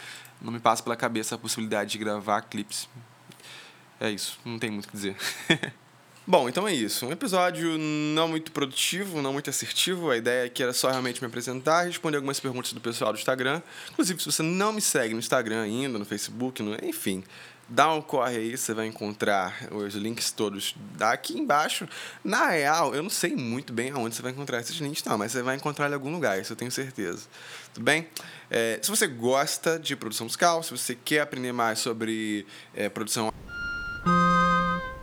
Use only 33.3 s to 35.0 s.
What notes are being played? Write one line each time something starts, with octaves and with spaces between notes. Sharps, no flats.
F6
F3 C5 D#6